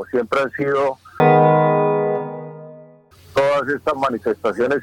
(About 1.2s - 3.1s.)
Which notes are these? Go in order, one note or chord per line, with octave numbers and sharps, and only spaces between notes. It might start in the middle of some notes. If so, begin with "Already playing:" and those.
Already playing: D#3 G#3 B3